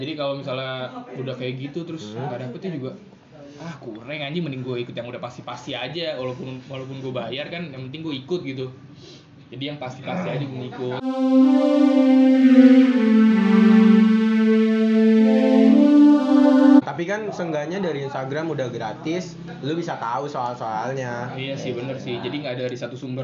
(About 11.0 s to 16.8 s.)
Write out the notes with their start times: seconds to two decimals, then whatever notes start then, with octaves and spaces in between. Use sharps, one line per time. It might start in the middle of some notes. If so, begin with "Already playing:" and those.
Already playing: C4
11.38 D4
11.86 C4
12.32 B3
12.80 A3
13.27 G3
13.74 A3
14.22 A3
15.16 C4
15.64 D4
16.10 C4